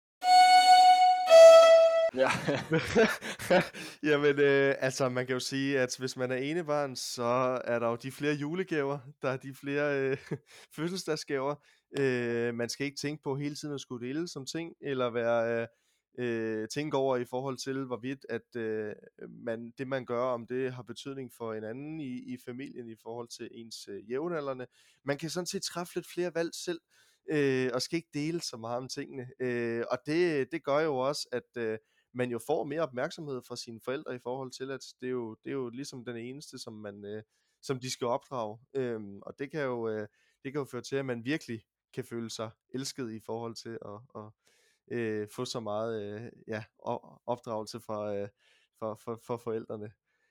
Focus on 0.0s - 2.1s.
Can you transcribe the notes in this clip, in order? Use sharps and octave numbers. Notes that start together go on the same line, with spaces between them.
F#5
E5